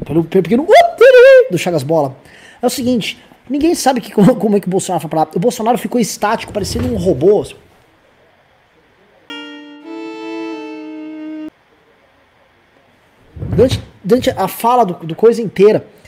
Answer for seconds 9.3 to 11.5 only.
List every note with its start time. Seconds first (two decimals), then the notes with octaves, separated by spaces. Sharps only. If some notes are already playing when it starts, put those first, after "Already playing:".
Already playing: D4 A#4
9.84 E4 A4
10.19 E4
10.53 D#4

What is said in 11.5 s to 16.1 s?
Durante, durante a fala do, do coisa inteira.